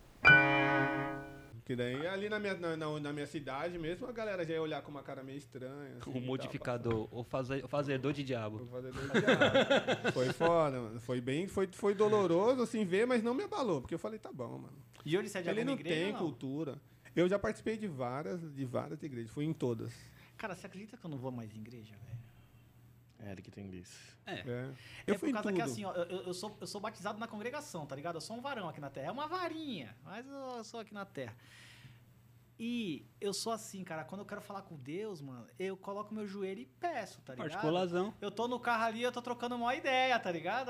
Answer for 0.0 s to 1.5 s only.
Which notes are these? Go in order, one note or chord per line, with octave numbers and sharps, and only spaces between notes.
C#3 D#4 F#6 D7